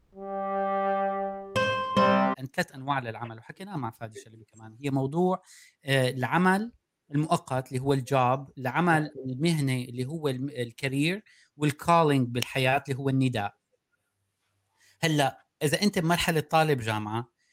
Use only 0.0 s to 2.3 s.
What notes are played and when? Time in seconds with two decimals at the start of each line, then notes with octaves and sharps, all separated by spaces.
0.15 G3
1.56 C5
1.97 C3 G3 C5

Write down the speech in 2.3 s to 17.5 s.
ثلاث أنواع للعمل. وحكيناه مع فادي شلبي كمان. هي موضوع آه، العمل المؤقت اللي هو ال job العمل المهني اللي هو ال career وال calling بالحياة اللي هو النداء. هلأ إذا أنت بمرحلة طالب جامعة